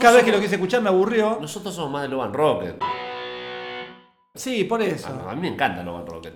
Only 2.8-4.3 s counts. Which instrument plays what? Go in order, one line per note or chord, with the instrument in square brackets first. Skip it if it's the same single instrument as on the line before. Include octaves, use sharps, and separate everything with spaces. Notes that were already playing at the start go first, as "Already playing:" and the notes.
[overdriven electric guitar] F#3 B3 [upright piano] B5